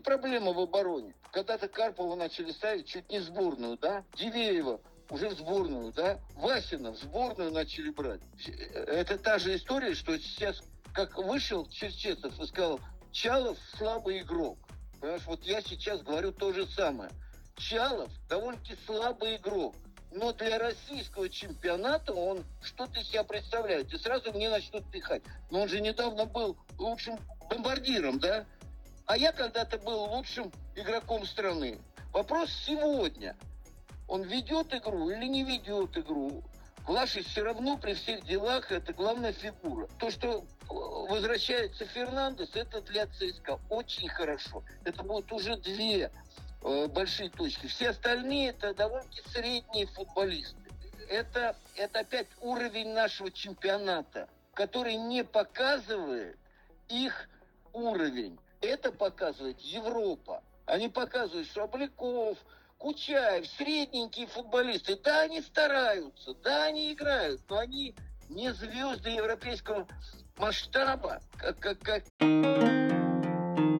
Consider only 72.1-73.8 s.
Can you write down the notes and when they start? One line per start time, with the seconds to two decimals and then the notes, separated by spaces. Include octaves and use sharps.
72.21 D#3 D#4
72.43 C#4
72.55 D#3
72.61 A#3
72.66 C4
72.89 F2
73.23 F2
73.57 D#3